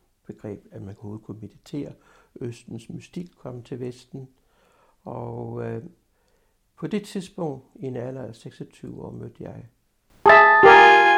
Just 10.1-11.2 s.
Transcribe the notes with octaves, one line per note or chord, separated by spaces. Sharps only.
G#4 E5 A5 D#6 A6
F4 G4 A#4 G#5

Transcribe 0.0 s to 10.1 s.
begreb, at man overhovedet kunne meditere. Østens mystik kom til Vesten. Og øh, på det tidspunkt, i en alder af 26 år, mødte jeg